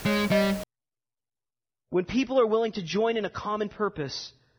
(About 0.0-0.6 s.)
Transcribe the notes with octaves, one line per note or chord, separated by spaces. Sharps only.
G#3 C#5
G3 D#5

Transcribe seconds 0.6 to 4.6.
When people are willing to join in a common purpose,